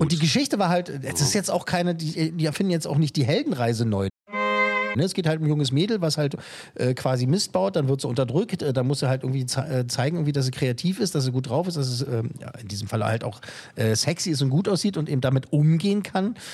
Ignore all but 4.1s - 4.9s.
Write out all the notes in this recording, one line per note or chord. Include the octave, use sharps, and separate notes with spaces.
G#3 C5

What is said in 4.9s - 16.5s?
Ne? Es geht halt um ein junges Mädel, was halt äh, quasi Mist baut, dann wird sie unterdrückt, äh, dann muss sie halt irgendwie ze äh, zeigen, irgendwie, dass sie kreativ ist, dass sie gut drauf ist, dass es ähm, ja, in diesem Fall halt auch äh, sexy ist und gut aussieht und eben damit umgehen kann.